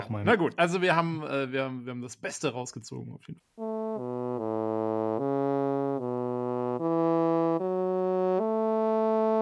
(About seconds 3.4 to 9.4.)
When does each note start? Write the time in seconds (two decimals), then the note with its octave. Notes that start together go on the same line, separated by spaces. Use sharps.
3.58 A3
3.98 B2
4.39 A2
5.19 C#3
5.99 B2
6.80 E3
7.60 F#3
8.40 A3